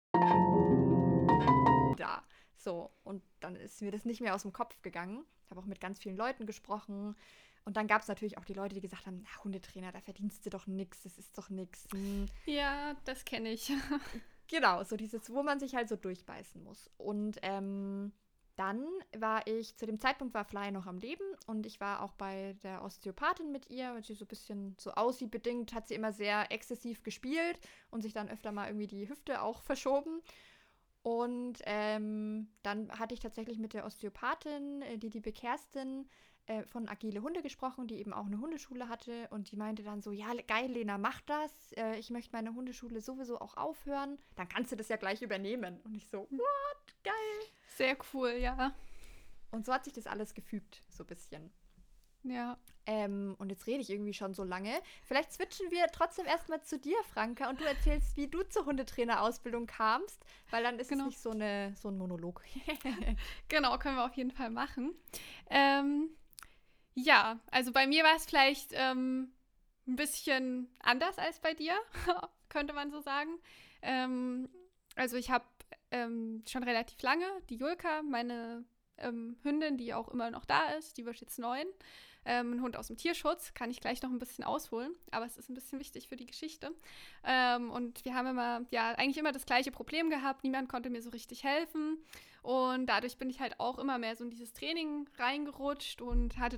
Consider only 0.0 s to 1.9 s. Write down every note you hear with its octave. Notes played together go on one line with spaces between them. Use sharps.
F3 A#5
A5
F#1 A#5
E2
C3
F3
E2
D2 A#5
C3 B5
D2 A#5